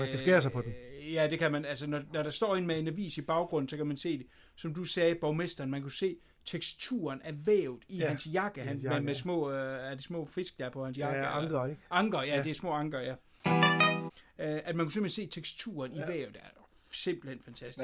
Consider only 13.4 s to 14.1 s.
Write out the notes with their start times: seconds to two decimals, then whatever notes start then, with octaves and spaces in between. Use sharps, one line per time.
13.46 E3 G3 B3
13.63 D5
13.80 D#5